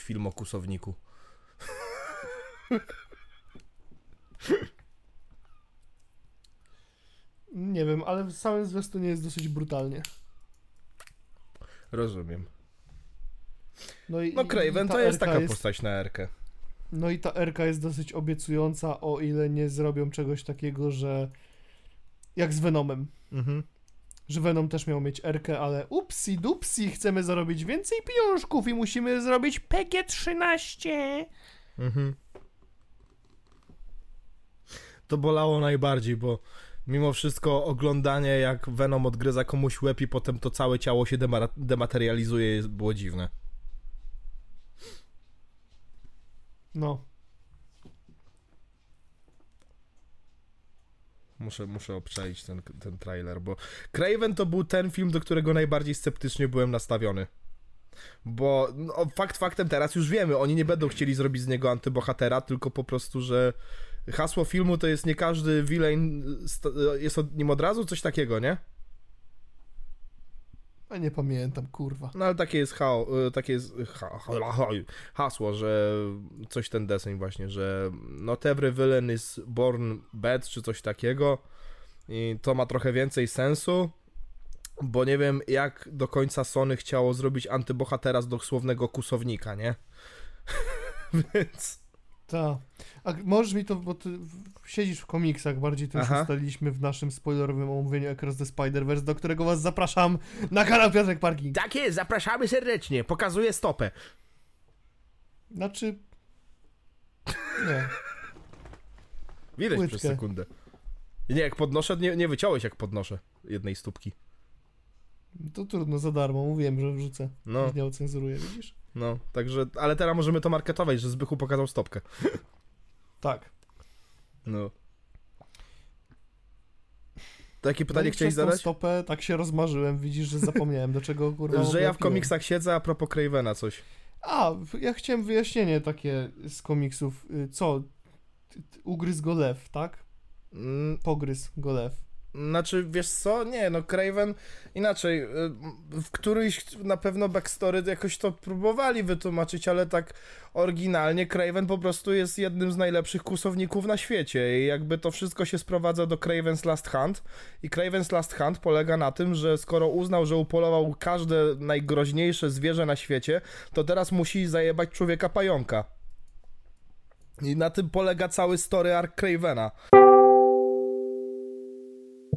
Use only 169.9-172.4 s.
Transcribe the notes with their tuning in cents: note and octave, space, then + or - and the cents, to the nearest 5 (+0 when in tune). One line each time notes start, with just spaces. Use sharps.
C4 -45 G4 +0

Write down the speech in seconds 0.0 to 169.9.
film o kusowniku. Nie wiem, ale w samym zwiastunie jest dosyć brutalnie. Rozumiem. No, i, No Craven to jest taka postać na Erkę. No i ta Erka jest dosyć obiecująca, o ile nie zrobią czegoś takiego, że jak z Venomem. Mhm. Że Venom też miał mieć Erkę, ale upsi dupsi, chcemy zarobić więcej pieniążków i musimy zrobić PG-13. Mhm. To bolało najbardziej, bo mimo wszystko oglądanie jak Venom odgryza komuś łeb i potem to całe ciało się dema- dematerializuje było dziwne. No, Muszę, muszę obczaić ten, ten trailer, bo Craven to był ten film, do którego najbardziej sceptycznie byłem nastawiony. Bo no, fakt faktem teraz już wiemy, oni nie będą chcieli zrobić z niego antybohatera, tylko po prostu, że hasło filmu to jest nie każdy villain jest od nim od razu, coś takiego, nie? A nie pamiętam, kurwa. No ale takie jest, ha- takie jest ha- ha- ha- hasło, że coś ten deseń właśnie, że not every villain is born bad, czy coś takiego. I to ma trochę więcej sensu, bo nie wiem jak do końca Sony chciało zrobić antybohatera z dosłownego kusownika, nie? Więc... Tak. A możesz mi to, bo ty siedzisz w komiksach, bardziej to już Aha. ustaliliśmy w naszym spoilerowym omówieniu Across the Spider-Verse, do którego was zapraszam na kanał Piotrek Parking. Tak jest, zapraszamy serdecznie, pokazuję stopę. Znaczy... Nie. Widać Płytkę. przez sekundę. Nie, jak podnoszę, nie, nie wyciąłeś jak podnoszę jednej stópki. To trudno, za darmo, mówiłem, że wrzucę. No, Nie ocenzuruję, widzisz? No, także, ale teraz możemy to marketować, że Zbychu pokazał stopkę. Tak. No. Takie No pytanie i chciałeś zadać? stopę tak się rozmarzyłem, widzisz, że zapomniałem, do czego kurwa Że ja w komiksach siedzę, a propos Cravena coś. A, ja chciałem wyjaśnienie takie z komiksów. Y, Co? Ugryz go lew, tak? Mm, Pogryz go lew. Znaczy, wiesz co? Nie, no Craven inaczej. y, W którymś na pewno backstory jakoś to próbowali wytłumaczyć, ale tak oryginalnie Craven po prostu jest jednym z najlepszych kłusowników na świecie i jakby to wszystko się sprowadza do Craven's Last Hunt i Craven's Last Hunt polega na tym, że skoro uznał, że upolował każde najgroźniejsze zwierzę na świecie, to teraz musi zajebać człowieka pająka. I na tym polega cały story arc Cravena,